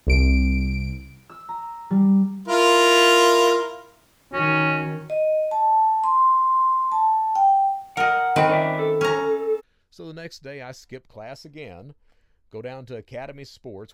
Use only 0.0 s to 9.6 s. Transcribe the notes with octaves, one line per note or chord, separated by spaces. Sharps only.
C2 D7
E6
A#5
G3
E4 F4 A#4
D#3 C#4 F#4
D#5
A5
C6
A5
G5
A#4 D#5 F#5
D#3 C4 B4
C#4 D5 E5
A4
C#4 A#5